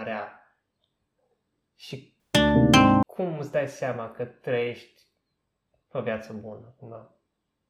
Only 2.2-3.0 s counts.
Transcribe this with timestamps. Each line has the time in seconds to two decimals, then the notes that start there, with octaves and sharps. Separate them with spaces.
2.34 D2 D4
2.54 C3 D#3 A#3
2.73 G#2 C4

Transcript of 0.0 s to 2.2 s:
rea. Și